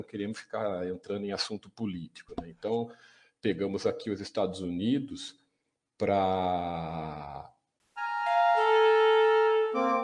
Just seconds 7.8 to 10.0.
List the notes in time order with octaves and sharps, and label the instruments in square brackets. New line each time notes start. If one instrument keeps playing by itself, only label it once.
[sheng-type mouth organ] G#5 A#5 F6
[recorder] F5
A4
[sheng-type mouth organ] A#3 C4 D6